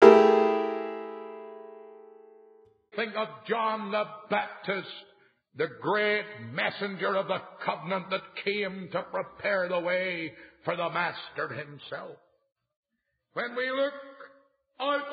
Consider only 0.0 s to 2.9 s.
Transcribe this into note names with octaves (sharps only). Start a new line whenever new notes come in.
A3 E4 G4 G#4 A#4